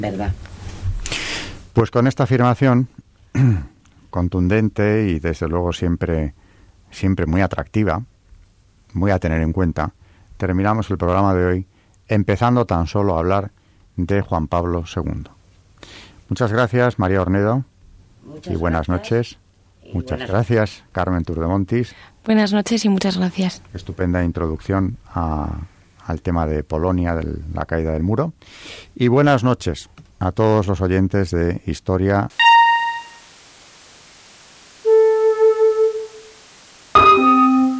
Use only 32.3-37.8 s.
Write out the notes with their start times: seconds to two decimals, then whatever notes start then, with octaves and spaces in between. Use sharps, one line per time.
32.39 A#5
34.85 A4
36.95 G4 D#6
37.17 C4